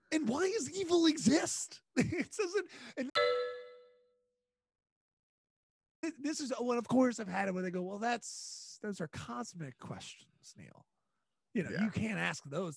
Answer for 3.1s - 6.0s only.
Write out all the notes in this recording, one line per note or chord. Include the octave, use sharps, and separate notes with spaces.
B4 D5 E6